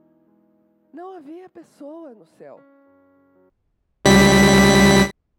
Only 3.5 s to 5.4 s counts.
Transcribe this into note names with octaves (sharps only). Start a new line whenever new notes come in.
C#2 G3 B6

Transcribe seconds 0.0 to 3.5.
Não havia pessoa no céu.